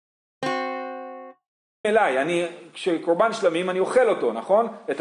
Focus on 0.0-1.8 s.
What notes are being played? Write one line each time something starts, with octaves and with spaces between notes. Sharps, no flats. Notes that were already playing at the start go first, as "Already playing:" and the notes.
C4 F#4